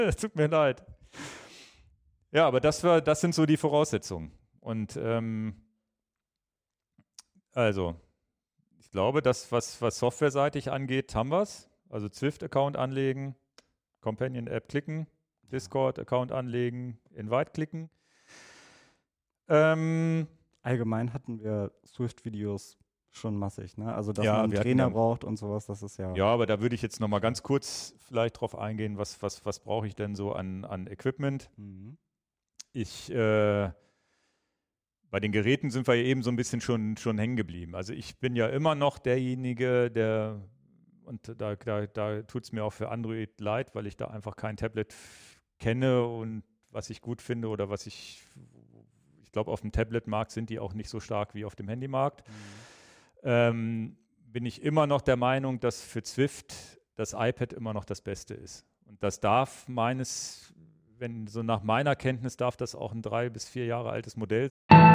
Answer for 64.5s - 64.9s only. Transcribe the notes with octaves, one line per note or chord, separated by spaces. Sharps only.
A2 E3 A3 A5